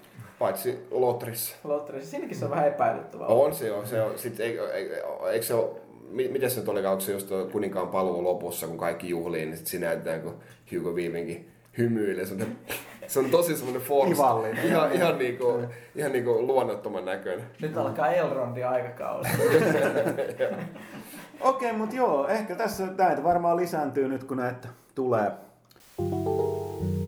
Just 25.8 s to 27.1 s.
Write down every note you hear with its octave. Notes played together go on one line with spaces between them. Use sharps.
G2 D3 F#3 F4 G4
E4 F#4
G4 A4
G#4 A#4
F#2 D#3 F#3